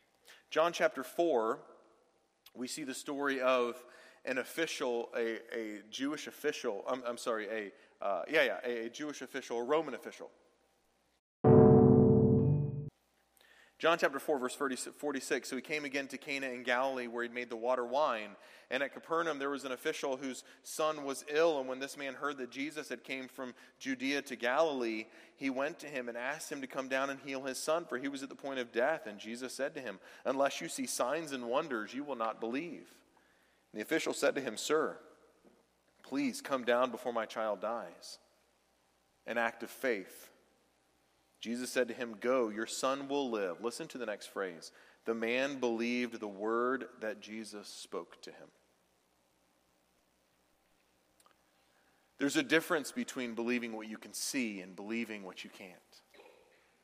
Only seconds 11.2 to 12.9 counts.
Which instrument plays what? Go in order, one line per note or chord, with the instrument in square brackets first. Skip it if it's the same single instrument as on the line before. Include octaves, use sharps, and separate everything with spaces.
[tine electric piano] G1 C#2 G2 B2 D3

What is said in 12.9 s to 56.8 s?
John chapter 4, verse 46. So he came again to Cana in Galilee, where he'd made the water wine. And at Capernaum, there was an official whose son was ill. And when this man heard that Jesus had came from Judea to Galilee, he went to him and asked him to come down and heal his son, for he was at the point of death. And Jesus said to him, Unless you see signs and wonders, you will not believe. And the official said to him, Sir, please come down before my child dies. An act of faith Jesus said to him, Go, your son will live. Listen to the next phrase. The man believed the word that Jesus spoke to him. There's a difference between believing what you can see and believing what you can't.